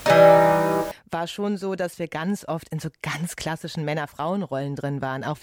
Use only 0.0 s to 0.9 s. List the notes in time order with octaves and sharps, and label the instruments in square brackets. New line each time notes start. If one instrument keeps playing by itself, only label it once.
[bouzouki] E3 G3 D#4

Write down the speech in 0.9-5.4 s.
war schon so, dass wir ganz oft in so ganz klassischen Männer-Frauen-Rollen drin waren, auch